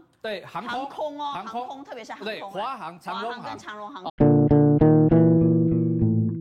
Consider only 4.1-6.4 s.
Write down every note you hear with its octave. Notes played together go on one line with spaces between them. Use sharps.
A#2 D3
A#2 D3
A#2 D#3
A#2 E3
A#2
A#2
A2